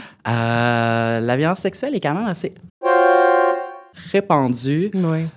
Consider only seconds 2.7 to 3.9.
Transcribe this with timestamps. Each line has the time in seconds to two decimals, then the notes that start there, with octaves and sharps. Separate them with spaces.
2.84 F4 F#4 C5 C#5 G5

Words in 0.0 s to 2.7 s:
euh, la violence sexuelle est quand même assez